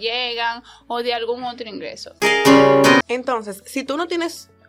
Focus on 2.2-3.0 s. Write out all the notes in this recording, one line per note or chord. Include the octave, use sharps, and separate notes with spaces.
G#4 A#4 D#5 F5
C#3 G3 C#4 F4
B2 B3 C4 F#4 A#4 D#5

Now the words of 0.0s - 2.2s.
llegan o de algún otro ingreso.